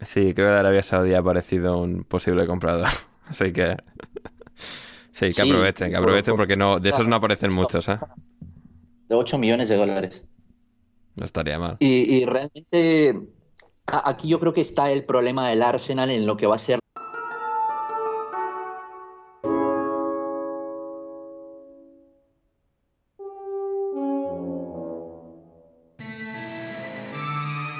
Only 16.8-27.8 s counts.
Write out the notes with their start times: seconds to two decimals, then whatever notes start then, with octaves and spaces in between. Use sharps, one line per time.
16.96 E6
17.14 A#4
17.31 A5
17.69 D5
17.89 A4
18.06 D#6
18.32 F#4
19.44 C#4 E4 G#4 C#5
23.21 G4
23.93 C#4
24.25 F2
24.71 E2
26.00 A3 B6
26.34 B1 E4
26.71 G#3 C4
27.12 D3 D6 E6 C#7
27.42 D#6 D7 D#7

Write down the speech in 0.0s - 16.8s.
Sí, creo que de Arabia Saudí ha aparecido un posible comprador. Así que Sí, que aprovechen, que aprovechen porque no, de esos no aparecen muchos, ¿eh? De 8 millones de dólares. No estaría mal. Y, realmente aquí yo creo que está el problema del Arsenal en lo que va a ser